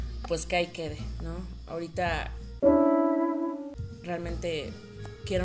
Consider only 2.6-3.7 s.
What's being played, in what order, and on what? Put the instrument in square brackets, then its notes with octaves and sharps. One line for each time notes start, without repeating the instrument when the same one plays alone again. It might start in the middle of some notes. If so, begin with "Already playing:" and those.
[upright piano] C#4 D4 [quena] E4